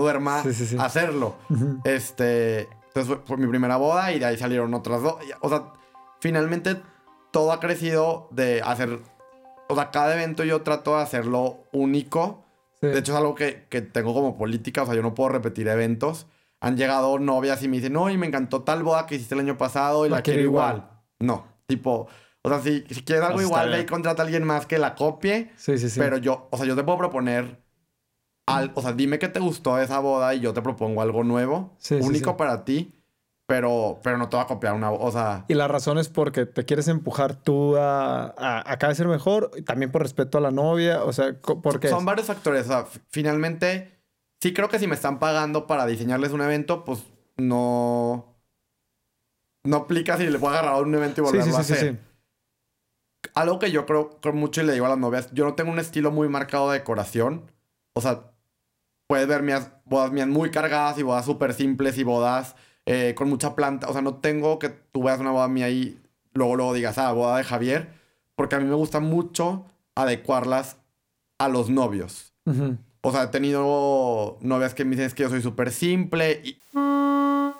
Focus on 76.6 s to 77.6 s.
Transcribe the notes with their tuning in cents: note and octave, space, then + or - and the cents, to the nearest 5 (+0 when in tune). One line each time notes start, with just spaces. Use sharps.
C#4 +30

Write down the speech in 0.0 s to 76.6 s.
duerma, Sí, sí, sí. hacerlo. Este, entonces fue, fue mi primera boda y de ahí salieron otras dos. O sea, finalmente todo ha crecido de hacer, o sea, cada evento yo trato de hacerlo único. De hecho es algo que, que tengo como política, o sea, yo no puedo repetir eventos. Han llegado novias y me dicen, no, y me encantó tal boda que hiciste el año pasado y la, quiero igual. No, tipo, o sea, si, si quieres algo está igual, ve y contrata a alguien más que la copie. Sí, sí, sí. Pero yo, o sea, yo te puedo proponer, al, o sea, dime qué te gustó de esa boda y yo te propongo algo nuevo, Sí, sí, único sí. para ti, pero, pero no te voy a copiar una, o sea, Y la razón es porque te quieres empujar tú a, a, a cada vez ser mejor, y también por respeto a la novia, o sea, porque son varios factores. O sea, finalmente, sí creo que si me están pagando para diseñarles un evento, pues no. No aplica si le puedo agarrar a un evento y sí, volverlo sí, a sí, hacer. Algo que yo creo, creo mucho y le digo a las novias, yo no tengo un estilo muy marcado de decoración. O sea, puedes ver mías, bodas mías muy cargadas y bodas súper simples y bodas eh, con mucha planta. O sea, no tengo que tú veas una boda mía y luego, luego digas, ah, boda de Javier. Porque a mí me gusta mucho adecuarlas a los novios. Ujú. O sea, he tenido novias que me dicen "Es que yo soy súper simple y,